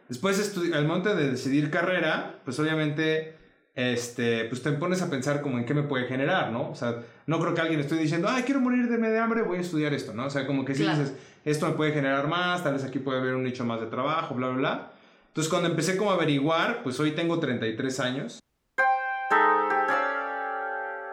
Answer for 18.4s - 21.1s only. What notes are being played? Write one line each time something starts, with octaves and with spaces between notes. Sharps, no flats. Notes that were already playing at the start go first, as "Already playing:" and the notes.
C5 G5
G#3 D#4 A4 E5
G4
C#4 D5 F5 E6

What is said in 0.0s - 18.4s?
Después, al momento de decidir carrera, pues obviamente, este, pues te pones a pensar como en qué me puede generar, ¿no? O sea, no creo que alguien esté diciendo, ay, quiero morir de de hambre, voy a estudiar esto, ¿no? O sea, como que si Claro. dices, esto me puede generar más, tal vez aquí puede haber un nicho más de trabajo, bla, bla, bla. Entonces, cuando empecé como a averiguar, pues hoy tengo 33 años.